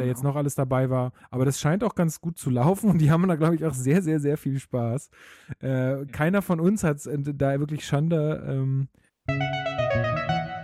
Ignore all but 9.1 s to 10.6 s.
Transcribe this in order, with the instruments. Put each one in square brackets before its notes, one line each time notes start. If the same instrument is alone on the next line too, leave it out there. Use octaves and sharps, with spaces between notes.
[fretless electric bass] C#3 [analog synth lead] E5
[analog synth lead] F#5
F#5
E5
[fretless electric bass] B2 [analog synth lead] D#5
[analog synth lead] C#5
[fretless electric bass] A#2
[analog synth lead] D#5
[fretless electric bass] D#3
[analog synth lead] E5
[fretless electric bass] E3 [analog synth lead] F#5